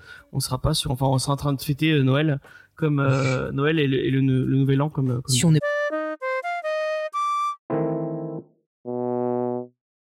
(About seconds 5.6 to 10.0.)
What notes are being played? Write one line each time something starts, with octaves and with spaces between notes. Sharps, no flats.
D5
D#4
C5
F5
D#5
D6
D#3 E3 A3 C4 E4
B2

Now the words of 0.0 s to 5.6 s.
on sera pas sur, enfin on sera en train de fêter Noël comme euh, Noël et, le, et le, le nouvel an comme, comme Si on n'est